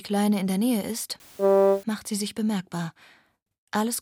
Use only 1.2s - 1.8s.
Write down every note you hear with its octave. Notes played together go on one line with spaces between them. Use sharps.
G3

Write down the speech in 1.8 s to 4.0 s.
macht sie sich bemerkbar. Alles